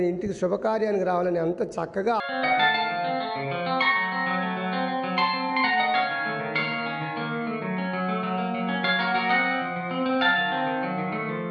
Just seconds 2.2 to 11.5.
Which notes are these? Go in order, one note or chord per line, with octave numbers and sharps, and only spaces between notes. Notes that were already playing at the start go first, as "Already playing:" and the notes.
Already playing: C#5 F5
C4
D#3 D#5 F#5
A3 F5 A5
D#3 F5 A5
F3
C4
A3
C#3
F3
C4
A3 A#5 C#6
F#3
C4
F#3
A3
F#3
C4
C4
F#3
F#3 A5 C6
C4
C4
C6
A3 F#5 A#5
D#3 D#5 F#5
C#4 C#5 F5
D#3
A3
D#3
A#3 C#5 F5
D#3
C#4
D#3
A#3
D#3
A3
F#3
C#4
F#3
A3
F#3
A#3
F#3
C#4
F#3 C#5 F5
A#3 F#4 A#4
F#3 F#4 A#4
C4 D#5 F#5
C4
F3
F3
C4
C4
F#3 F5 A5
D#3
C4
D#3
F#3
D#3
A3
F3